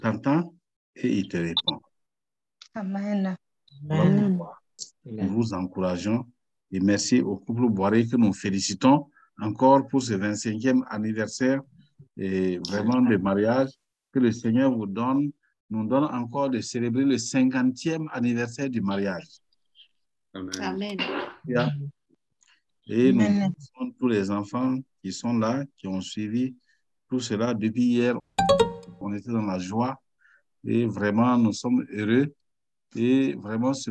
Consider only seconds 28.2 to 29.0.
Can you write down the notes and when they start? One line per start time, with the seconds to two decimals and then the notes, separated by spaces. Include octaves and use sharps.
28.39 G5
28.49 C#5
28.60 A#4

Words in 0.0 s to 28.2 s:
t'entend et il te répond. Amen. Amen. Nous vous encourageons et merci au couple Boiré que nous félicitons encore pour ce 25e anniversaire et vraiment de mariage que le Seigneur vous donne, nous donne encore de célébrer le 50e anniversaire du mariage. Amen. Et nous sommes tous les enfants qui sont là, qui ont suivi tout cela. Depuis hier,